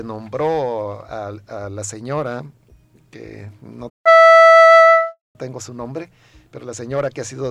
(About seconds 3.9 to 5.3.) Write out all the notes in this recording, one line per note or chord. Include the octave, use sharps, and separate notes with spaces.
E5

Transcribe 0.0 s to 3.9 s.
nombró a, la señora, que no